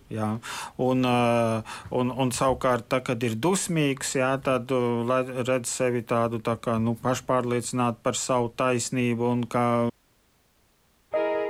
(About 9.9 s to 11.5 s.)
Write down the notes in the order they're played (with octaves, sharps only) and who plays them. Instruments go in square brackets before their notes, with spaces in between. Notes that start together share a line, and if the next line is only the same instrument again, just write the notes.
[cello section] E4 G#4 A#4 [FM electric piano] D#5